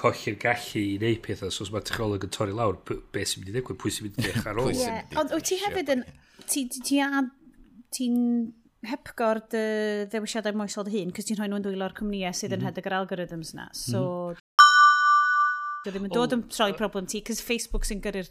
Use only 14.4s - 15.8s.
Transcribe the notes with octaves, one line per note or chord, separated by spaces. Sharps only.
D6 F#6